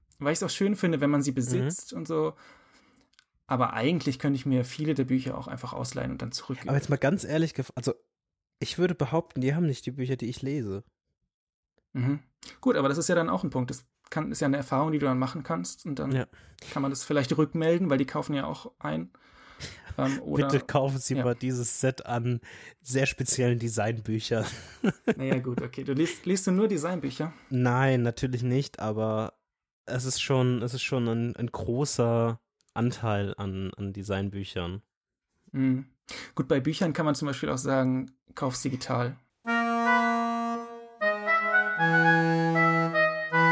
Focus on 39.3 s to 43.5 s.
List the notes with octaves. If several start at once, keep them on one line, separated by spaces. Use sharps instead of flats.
A#3 A#4
B4
G#3 D#5
E5
G#3
F#5
E3 G#5
F#5
G#5
E5
D#5
E3 B4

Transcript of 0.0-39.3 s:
weil ich es auch schön finde, wenn man sie besitzt mhm. und so. Aber eigentlich könnte ich mir viele der Bücher auch einfach ausleihen und dann zurückgeben. Aber jetzt mal ganz ehrlich, also ich würde behaupten, die haben nicht die Bücher, die ich lese. Mhm. Gut, aber das ist ja dann auch ein Punkt. Das kann, ist ja eine Erfahrung, die du dann machen kannst und dann ja. kann man das vielleicht rückmelden, weil die kaufen ja auch ein. Ähm, oder, Bitte kaufen Sie ja. mal dieses Set an sehr speziellen Designbüchern. Naja, gut, okay. Du liest, liest du nur Designbücher? Nein, natürlich nicht, aber es ist schon, es ist schon ein, ein großer Anteil an, an Designbüchern. Mhm. Gut, bei Büchern kann man zum Beispiel auch sagen, kauf's digital.